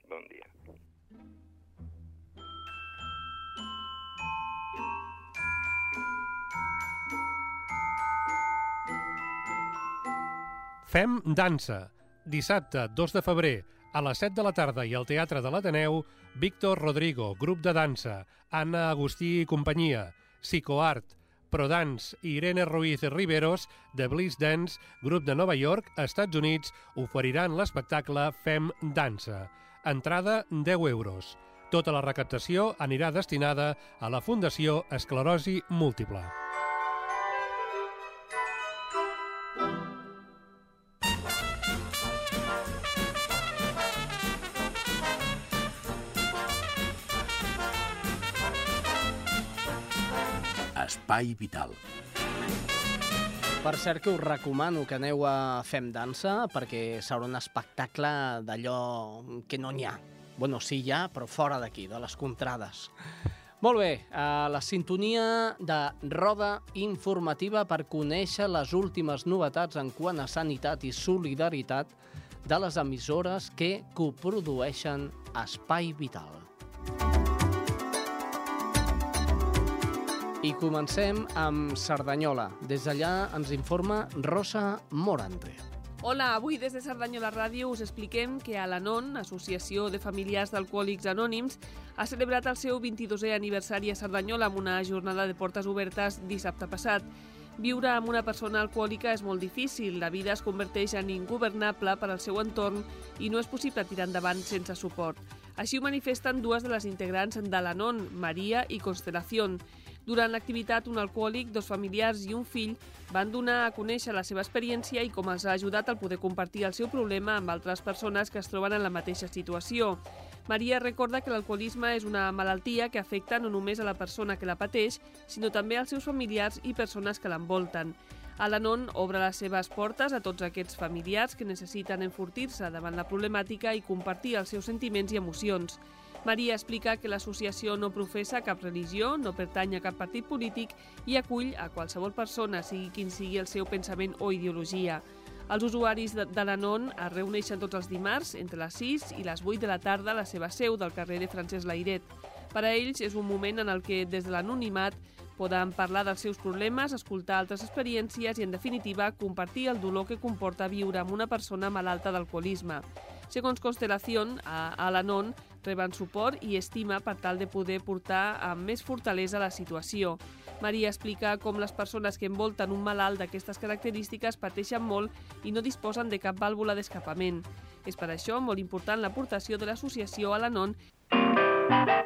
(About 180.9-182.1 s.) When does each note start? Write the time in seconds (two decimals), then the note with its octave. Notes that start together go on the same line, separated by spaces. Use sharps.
181.12 G3 A#3 C4 F4 A#4 C#5
181.36 E4 G4 C5 D5 D#5
181.69 B2 D4 C5 G5 B5
181.87 G#4 A#4 E5 F#5 G5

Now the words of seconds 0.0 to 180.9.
Bon dia. Fem dansa. Dissabte, 2 de febrer, a les 7 de la tarda i al Teatre de l'Ateneu, Víctor Rodrigo, grup de dansa, Anna Agustí i companyia, Psicoart, Prodance i Irene Ruiz Riveros, de Bliss Dance, grup de Nova York, Estats Units, oferiran l'espectacle Fem Dansa. Entrada 10 euros. Tota la recaptació anirà destinada a la Fundació Esclerosi Múltiple. Espai Vital. Per cert que us recomano que aneu a Fem Dansa perquè serà un espectacle d'allò que no n'hi ha. Bueno, sí hi ha, però fora d'aquí, de les contrades. Molt bé, a la sintonia de roda informativa per conèixer les últimes novetats en quant a sanitat i solidaritat de les emissores que coprodueixen Espai Vital. I comencem amb Cerdanyola. Des d'allà ens informa Rosa Morante. Hola, avui des de Cerdanyola Ràdio us expliquem que Alanon, Associació de Familiars d'Alcohòlics Anònims, ha celebrat el seu 22è aniversari a Cerdanyola amb una jornada de portes obertes dissabte passat. Viure amb una persona alcohòlica és molt difícil, la vida es converteix en ingovernable per al seu entorn i no és possible tirar endavant sense suport. Així ho manifesten dues de les integrants de l'Anon, Maria i Constelació. Durant l'activitat, un alcohòlic, dos familiars i un fill van donar a conèixer la seva experiència i com els ha ajudat al poder compartir el seu problema amb altres persones que es troben en la mateixa situació. Maria recorda que l'alcoholisme és una malaltia que afecta no només a la persona que la pateix, sinó també als seus familiars i persones que l'envolten. Alanon obre les seves portes a tots aquests familiars que necessiten enfortir-se davant la problemàtica i compartir els seus sentiments i emocions. Maria explica que l'associació no professa cap religió, no pertany a cap partit polític i acull a qualsevol persona, sigui quin sigui el seu pensament o ideologia. Els usuaris de, l'Anon es reuneixen tots els dimarts entre les 6 i les 8 de la tarda a la seva seu del carrer de Francesc Lairet. Per a ells és un moment en el que, des de l'anonimat, Poden parlar dels seus problemes, escoltar altres experiències i, en definitiva, compartir el dolor que comporta viure amb una persona malalta d'alcoholisme. Segons Constelació, a Alanon reben suport i estima per tal de poder portar amb més fortalesa la situació. Maria explica com les persones que envolten un malalt d'aquestes característiques pateixen molt i no disposen de cap vàlvula d'escapament. És per això molt important l'aportació de l'associació Alanon,